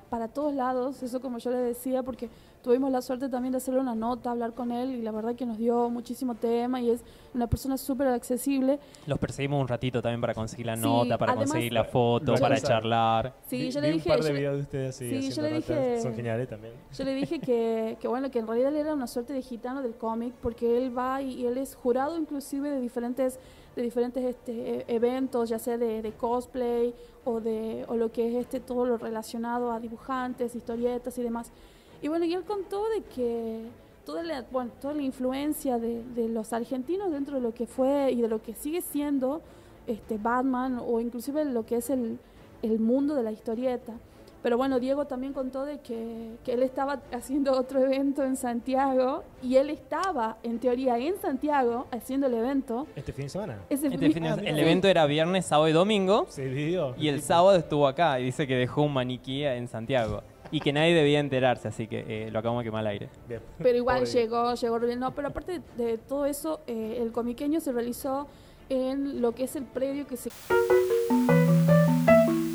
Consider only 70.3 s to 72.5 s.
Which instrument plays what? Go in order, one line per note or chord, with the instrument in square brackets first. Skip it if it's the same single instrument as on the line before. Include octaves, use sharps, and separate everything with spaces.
[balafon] F#4 [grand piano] A#4
[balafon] F#4 [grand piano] B4
[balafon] A#4
B3
[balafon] E3 [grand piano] B4
[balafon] E3
[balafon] E3 [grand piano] D5
[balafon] B3
[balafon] A#3 [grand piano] E5
[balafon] E4